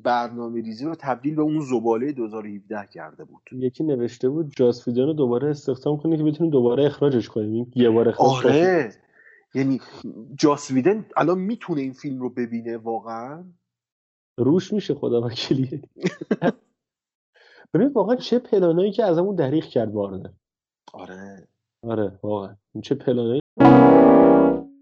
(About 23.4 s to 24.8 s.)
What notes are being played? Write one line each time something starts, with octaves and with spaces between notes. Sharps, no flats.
C2 E3 G3 A#3 B3 C#4